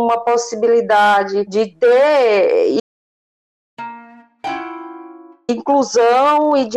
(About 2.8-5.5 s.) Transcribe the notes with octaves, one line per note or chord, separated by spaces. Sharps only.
A#3
C#4 E4 F4 F#5 G5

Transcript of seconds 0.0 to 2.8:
uma possibilidade de ter